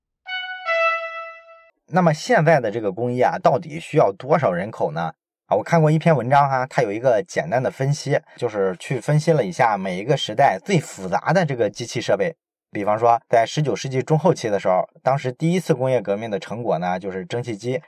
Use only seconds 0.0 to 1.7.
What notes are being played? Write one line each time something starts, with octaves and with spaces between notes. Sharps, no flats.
F#5
E5